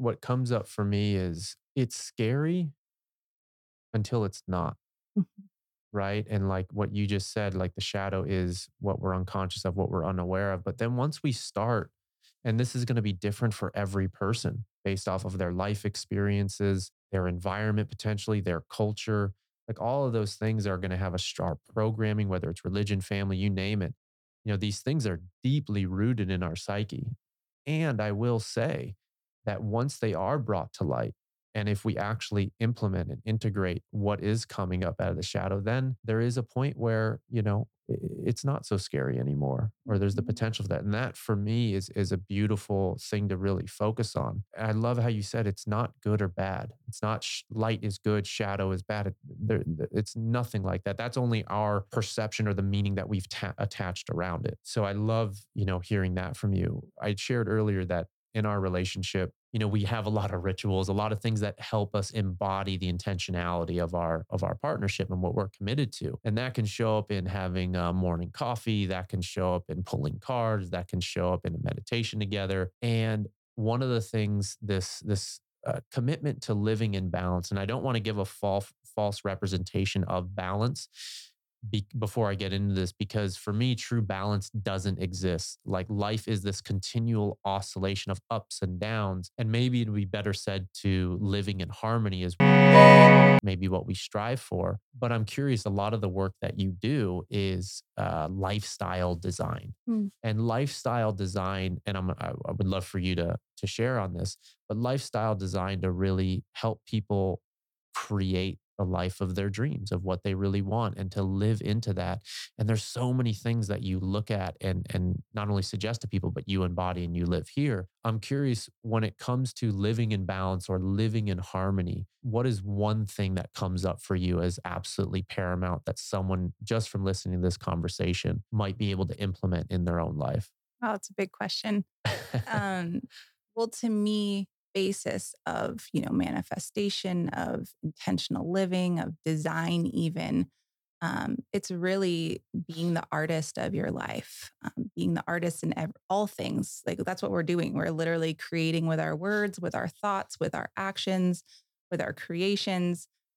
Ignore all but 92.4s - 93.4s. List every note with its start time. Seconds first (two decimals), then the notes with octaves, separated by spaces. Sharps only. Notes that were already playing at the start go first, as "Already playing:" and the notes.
Already playing: C#3 F#3 B3
92.71 B4 D#5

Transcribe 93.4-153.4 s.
maybe what we strive for. But I'm curious, a lot of the work that you do is uh, lifestyle design. Hmm. And lifestyle design, and I'm, I, I would love for you to, to share on this, but lifestyle design to really help people create the life of their dreams, of what they really want, and to live into that. And there's so many things that you look at and, and not only suggest to people, but you embody and you live here. I'm curious when it comes to living in balance or living in harmony, what is one thing that comes up for you as absolutely paramount that someone just from listening to this conversation might be able to implement in their own life? Well, it's a big question. um, well, to me, basis of you know manifestation of intentional living of design even um, it's really being the artist of your life um, being the artist in ev- all things like that's what we're doing. We're literally creating with our words with our thoughts with our actions with our creations.